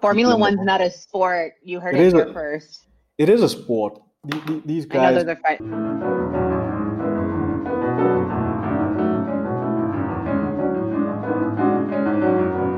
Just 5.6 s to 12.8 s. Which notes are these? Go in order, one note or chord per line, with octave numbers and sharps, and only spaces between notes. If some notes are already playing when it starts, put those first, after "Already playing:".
Already playing: A2
E3 A3
C#3
F#3 B3
E1
E2 C#3 F#3 C#4
A1
G#2 G#3
A2
E3 G#3 B3 E4
F#1
E2 D3
C#3
E3 B3
B2
F#3 B3 D4 A4
F#1
E2 B2 A3
G#1
F#2 D3 A3 D4
G#2
F#3 A3
C#3
G#3 C#4
B2
A3 E4
G#1
F#2 C#3
E2
C#3 G#3 C#4
D3
F#3 C#4
A2
G#3 D4
A1
G#2 E3 B3
A1
G#2 G#3 D4 F#4
C#3
G#3 C#4
G#2
F#3 C#4
F#2
C#3 F#3 B3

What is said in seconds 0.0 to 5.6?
people Formula One's not a sport. You heard It it, is here a- first. It is a sport. The- the- These I know guys. those are fight.